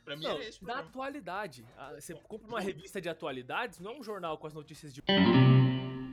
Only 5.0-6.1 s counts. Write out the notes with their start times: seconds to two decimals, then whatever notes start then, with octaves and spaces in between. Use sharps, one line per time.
5.09 G3
5.17 F#2
5.26 A#2
5.34 C3